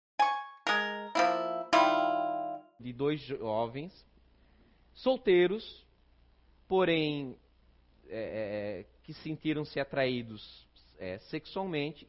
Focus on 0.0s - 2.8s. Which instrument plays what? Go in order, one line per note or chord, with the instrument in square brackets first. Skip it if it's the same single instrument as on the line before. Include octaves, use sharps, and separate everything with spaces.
[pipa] G#5 C#6
G#3 A#4
F3 A#3 E4
D#3 G3 E4 F4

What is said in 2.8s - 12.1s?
de dois jovens solteiros, porém é, é, que sentiram-se atraídos é, sexualmente